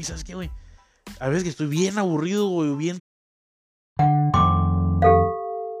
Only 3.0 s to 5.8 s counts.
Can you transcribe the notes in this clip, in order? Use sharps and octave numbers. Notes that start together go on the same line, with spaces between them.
D3 F#5
F2 D#3 A3 G5 C6 D6
G4 A4 F5